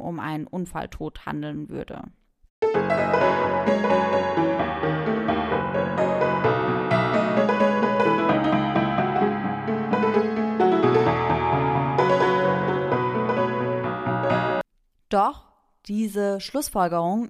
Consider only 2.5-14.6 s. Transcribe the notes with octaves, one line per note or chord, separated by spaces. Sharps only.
A4
F#1 G#4
E5
F#1 D#5
B4
F#2 C#5
F#2
G#3 C#5
B4
F#2 C#5
F#2 C#5
E3
D#2
D#3
A3
D#2
F#1 B4
F#1 C#5
F#2 D#5
F#1 B4
B1 A4
B2
B1 E5
A3 D#5
G#3 C#5
B4
G#3 C#5
G#3 B4
B4
E3 A4
E4
C#2 D#4
D#4
C#2
C#2 E4
C#2 F#4
F#4
G#2 G#4
G#2
A3
G#2 B4
A4
A3 G#4
A3
F#3 F#4
E4
B2 G#4
A4
E2
E2
C#3
C#3
F#3 B4
C#5
F#3 B4
F#1
F#3
B2 B4
A3
B4
B2 C#5
B2
B1
B1
C#5
B1 D#5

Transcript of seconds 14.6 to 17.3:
Doch diese Schlussfolgerung